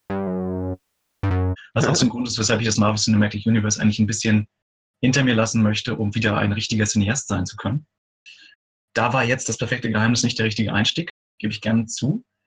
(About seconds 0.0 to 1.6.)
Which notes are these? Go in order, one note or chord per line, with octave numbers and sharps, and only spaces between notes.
G2
F#2
G2
F#2